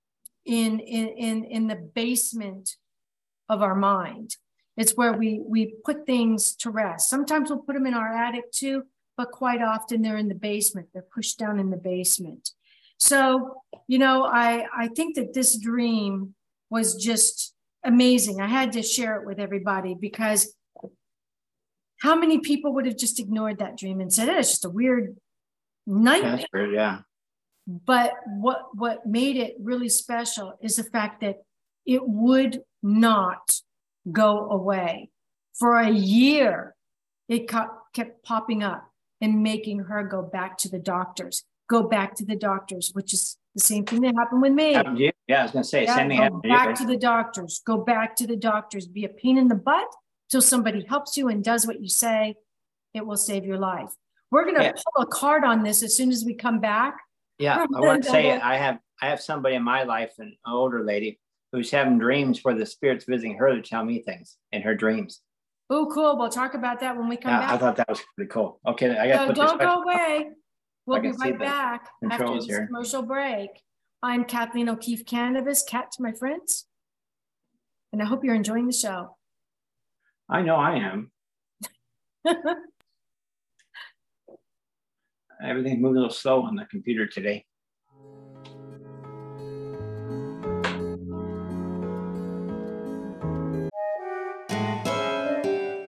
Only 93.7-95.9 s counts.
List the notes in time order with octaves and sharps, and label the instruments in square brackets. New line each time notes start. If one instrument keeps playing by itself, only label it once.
[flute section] D#5 G#5
F#4 G4 F#5
[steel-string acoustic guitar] A2 G#3 F#4 [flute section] A5
[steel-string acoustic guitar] C#4 C5 E5 [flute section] G#4 B5
[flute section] D4 D5 D#5
[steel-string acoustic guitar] G4 [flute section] F#5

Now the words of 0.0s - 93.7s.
in, in, in, in the basement of our mind. It's where we, we put things to rest. Sometimes we'll put them in our attic too, but quite often they're in the basement. They're pushed down in the basement. So, you know, I, I think that this dream was just amazing. I had to share it with everybody because how many people would have just ignored that dream and said, oh, it's just a weird nightmare. yeah. But what what made it really special is the fact that it would not go away. For a year, it kept popping up and making her go back to the doctors go back to the doctors, which is the same thing that happened with me. Yeah, I was going to say, yeah, sending go back to the doctors, go back to the doctors, be a pain in the butt till somebody helps you and does what you say. It will save your life. We're going to yeah. pull a card on this as soon as we come back. Yeah, I want to say I have I have somebody in my life, an older lady, who's having dreams where the spirit's visiting her to tell me things in her dreams. Oh, cool. We'll talk about that when we come yeah, back. I thought that was pretty cool. Okay, I got. To go. So don't go away. We'll be right back after this here. commercial break. I'm Kathleen O'Keefe Kanavos Kat to my friends. And I hope you're enjoying the show. I know I am. Everything's moving a little slow on the computer today.